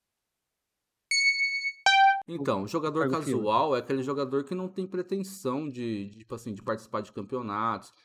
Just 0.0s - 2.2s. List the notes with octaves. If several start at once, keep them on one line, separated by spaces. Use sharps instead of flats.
C#7
G5